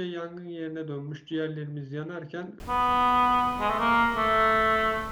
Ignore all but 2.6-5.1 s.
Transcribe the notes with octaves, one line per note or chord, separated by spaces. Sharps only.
B3
G#3
A3
A#3
A3